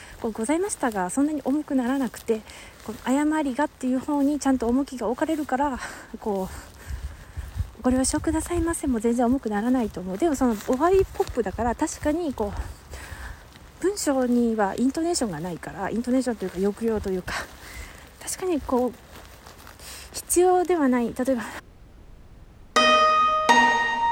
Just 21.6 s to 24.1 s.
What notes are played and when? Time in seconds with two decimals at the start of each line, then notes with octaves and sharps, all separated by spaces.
22.76 D#5
23.49 A#5